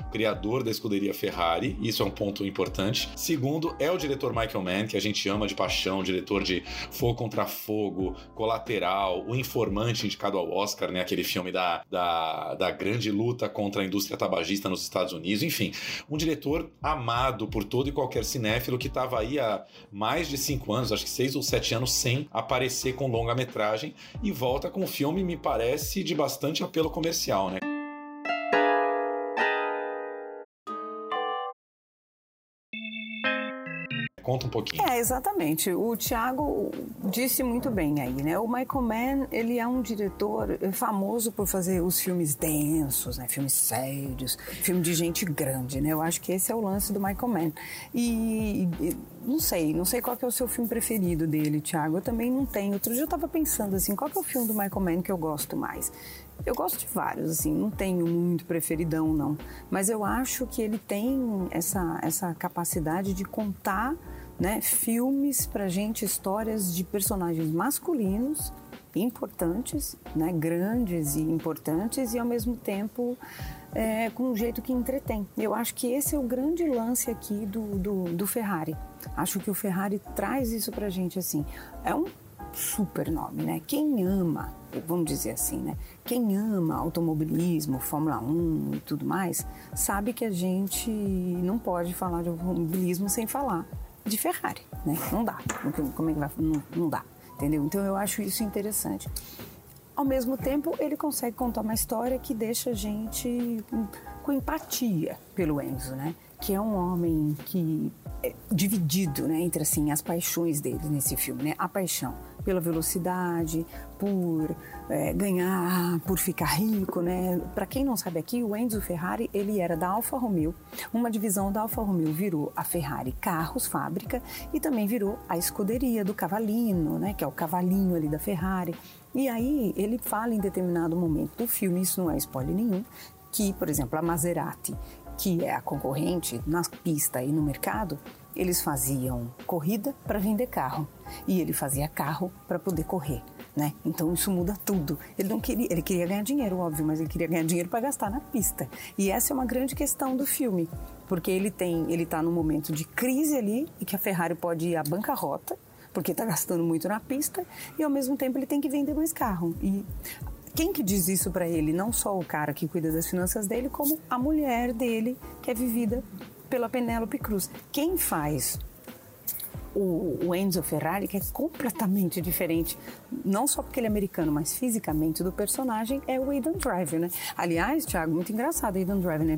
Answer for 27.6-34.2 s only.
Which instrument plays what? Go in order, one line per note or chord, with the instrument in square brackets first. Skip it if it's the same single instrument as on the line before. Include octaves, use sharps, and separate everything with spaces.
[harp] D4
E5 F5
D4 G#4 A#4 B4 G#5 D6
G#4 A#4 B4 D#5 G5 A5
[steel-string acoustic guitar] G#3 A3 D#4 [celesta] D#6
[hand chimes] B4 G5 C6 [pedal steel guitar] D5 [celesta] F#5
[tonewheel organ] A3
[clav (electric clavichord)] C4 D#5 G#5
[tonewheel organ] E3
C3 D#3 A#3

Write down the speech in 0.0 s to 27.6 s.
Criador da escuderia Ferrari, isso é um ponto importante. Segundo, é o diretor Michael Mann, que a gente ama de paixão, diretor de Fogo contra Fogo, Colateral, O Informante indicado ao Oscar, né? Aquele filme da, da, da grande luta contra a indústria tabagista nos Estados Unidos, enfim, um diretor amado por todo e qualquer cinéfilo que estava aí há mais de cinco anos, acho que seis ou sete anos, sem aparecer com longa-metragem e volta com um filme, me parece, de bastante apelo comercial, né?